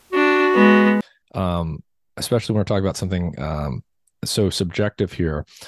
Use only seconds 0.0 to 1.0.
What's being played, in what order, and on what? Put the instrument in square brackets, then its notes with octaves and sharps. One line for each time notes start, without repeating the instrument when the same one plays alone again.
[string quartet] D4 [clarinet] F#4
[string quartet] G#3 B3